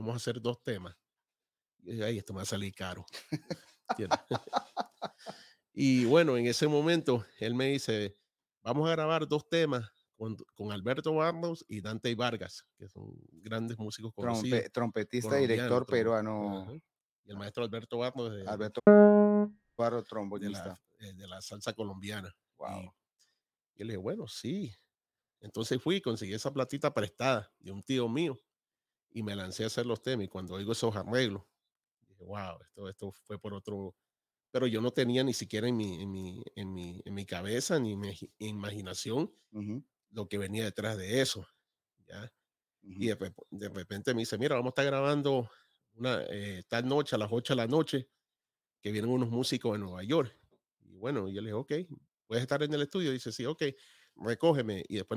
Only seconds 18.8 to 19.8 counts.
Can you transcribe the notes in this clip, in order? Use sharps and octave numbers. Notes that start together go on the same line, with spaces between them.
G#3